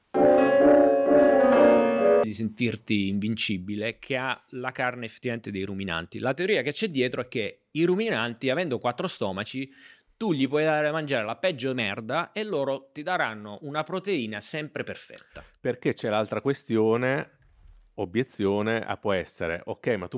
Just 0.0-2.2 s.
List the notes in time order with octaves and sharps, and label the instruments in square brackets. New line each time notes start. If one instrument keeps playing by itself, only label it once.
[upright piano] C4 [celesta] D4 F#4 A4 D5 F5
[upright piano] C#4
[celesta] D4 F#4 A4 D5 F5
[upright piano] C#4 [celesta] D4 F#4 A4 D5 F5
[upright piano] C#4
C4
B3
[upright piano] A#3 [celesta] D4 F#4 A4 D5 F5
[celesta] G#4 B4 D5 F5